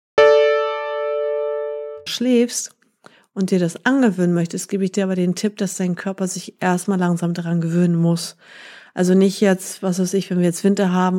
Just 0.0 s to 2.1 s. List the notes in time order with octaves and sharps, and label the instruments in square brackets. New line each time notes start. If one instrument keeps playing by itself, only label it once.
[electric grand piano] A4 D5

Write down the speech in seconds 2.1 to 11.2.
schläfst und dir das angewöhnen möchtest, gebe ich dir aber den Tipp, dass dein Körper sich erstmal langsam daran gewöhnen muss. Also nicht jetzt, was weiß ich, wenn wir jetzt Winter haben